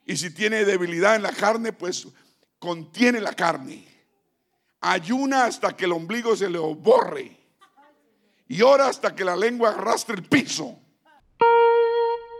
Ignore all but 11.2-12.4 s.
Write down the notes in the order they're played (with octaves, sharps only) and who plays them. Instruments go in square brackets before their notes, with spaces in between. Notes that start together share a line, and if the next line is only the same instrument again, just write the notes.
[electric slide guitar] A#4